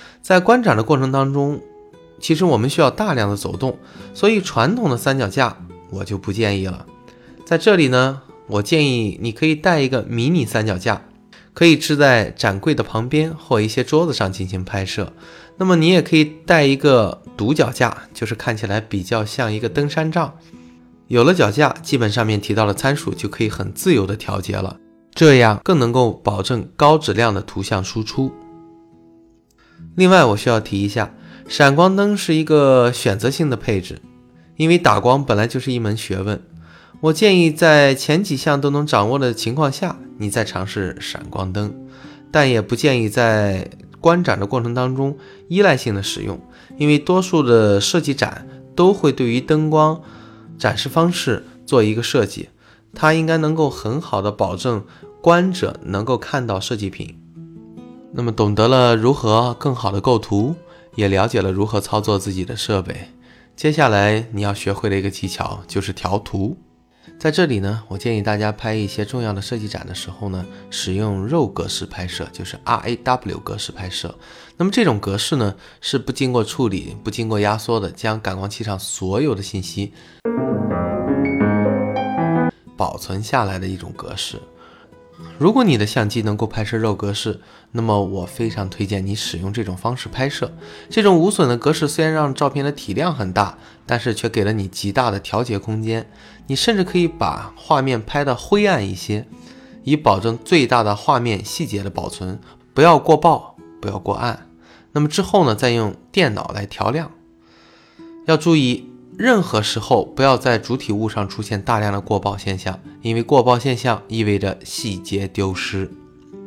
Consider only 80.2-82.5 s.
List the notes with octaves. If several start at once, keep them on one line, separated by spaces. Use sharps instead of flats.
A#3
C3
G#2
F2
G#1
C#3
C#7
G#2
C4
G5
E3
B3